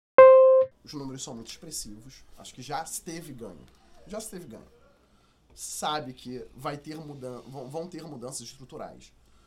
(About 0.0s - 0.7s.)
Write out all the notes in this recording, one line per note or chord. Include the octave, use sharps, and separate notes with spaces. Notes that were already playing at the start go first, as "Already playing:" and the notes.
C5